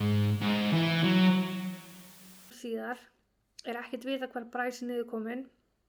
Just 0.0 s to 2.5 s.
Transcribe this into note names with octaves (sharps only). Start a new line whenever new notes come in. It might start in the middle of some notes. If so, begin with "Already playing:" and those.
Already playing: G#2
G#2
E3
F#3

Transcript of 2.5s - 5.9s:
síðar, er ekkert vita hver bræsi niður komin